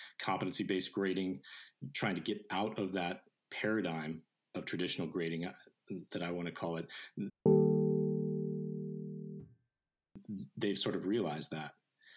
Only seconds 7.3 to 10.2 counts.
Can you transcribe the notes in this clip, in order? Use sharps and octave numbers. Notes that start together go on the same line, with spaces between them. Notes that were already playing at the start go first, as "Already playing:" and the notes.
D#3 G3 A#3 G4 A4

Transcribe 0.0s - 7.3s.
competency based grading, trying to get out of that paradigm of traditional grading uh, that I want to call it,